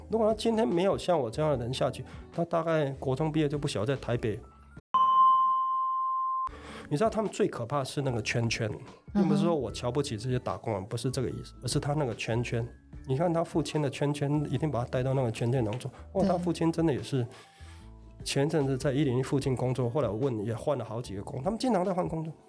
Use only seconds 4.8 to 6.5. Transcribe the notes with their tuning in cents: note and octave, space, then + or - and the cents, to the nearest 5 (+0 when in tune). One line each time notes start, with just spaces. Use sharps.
C6 +5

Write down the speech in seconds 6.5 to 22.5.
你知道他们最可怕是那个圈圈，并不是说我瞧不起这些打工人，不是这个意思，而是他那个圈圈。你看他父亲的圈圈，一定把他带到那个圈圈当中。哦，他父亲真的也是前阵子在一零一附近工作，后来我问也换了好几个工，他们经常在换工作。